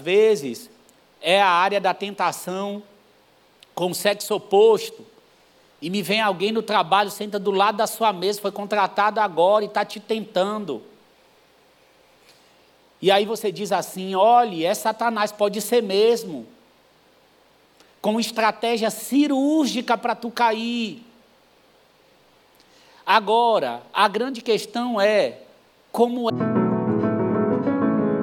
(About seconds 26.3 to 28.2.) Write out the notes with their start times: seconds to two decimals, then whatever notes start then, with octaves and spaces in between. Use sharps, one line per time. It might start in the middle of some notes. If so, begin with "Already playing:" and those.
Already playing: B2 E3
26.40 A3
26.55 F#3 A3
26.71 A3
26.87 A2 G#3
27.03 A3
27.19 F#3
27.30 G#3
27.34 A3
27.50 C#3 B3
27.67 C#4
27.82 E3 A3
27.98 G#3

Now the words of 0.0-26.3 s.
vezes, é a área da tentação com o sexo oposto, e me vem alguém no trabalho, senta do lado da sua mesa, foi contratado agora e está te tentando. E aí você diz assim: olhe, é Satanás, pode ser mesmo. Com estratégia cirúrgica para tu cair. Agora, a grande questão é: como